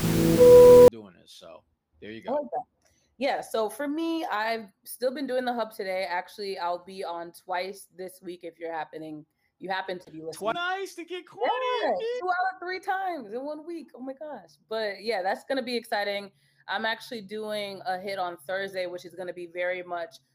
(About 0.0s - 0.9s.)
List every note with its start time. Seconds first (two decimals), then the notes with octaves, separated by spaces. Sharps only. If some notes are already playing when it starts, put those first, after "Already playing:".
Already playing: B1 A2 E3
0.38 E2 B2 B4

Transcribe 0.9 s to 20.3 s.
doing this. So there you go. Like yeah. So for me, I've still been doing the hub today. Actually, I'll be on twice this week if you're happening. You happen to be listening. Twice to get caught yeah, two out of three times in one week. Oh my gosh! But yeah, that's gonna be exciting. I'm actually doing a hit on Thursday, which is going to be very much